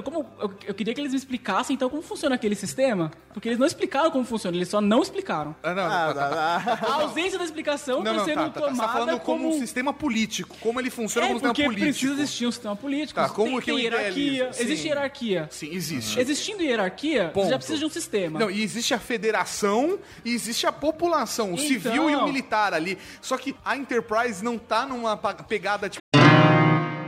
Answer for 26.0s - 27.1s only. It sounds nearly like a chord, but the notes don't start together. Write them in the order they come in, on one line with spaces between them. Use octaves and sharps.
D3 B2 F3 D#3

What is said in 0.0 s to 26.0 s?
Como eu, eu queria que eles me explicassem, então, como funciona aquele sistema. Porque eles não explicaram como funciona, eles só não explicaram. Ah, não, Ah, não, tá, tá, ah, A ausência da explicação Não, está não, sendo tá, tá, tá. Você tomada tá falando como, como... um sistema político. Como ele funciona É como um sistema político. precisa existir um sistema político. Tá, como tem, que eu tem hierarquia. Existe hierarquia. Sim, existe. Existindo hierarquia, você Ponto. já precisa de um sistema. Não, e existe a federação e existe a população, o Então. civil e o militar ali. Só que a Enterprise não tá numa pegada tipo.